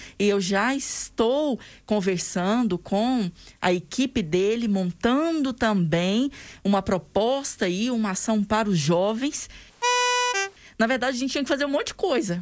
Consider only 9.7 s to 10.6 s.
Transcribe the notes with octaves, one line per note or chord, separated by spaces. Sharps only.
B4
G4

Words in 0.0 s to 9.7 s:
E eu já estou conversando com a equipe dele, montando também uma proposta e uma ação para os jovens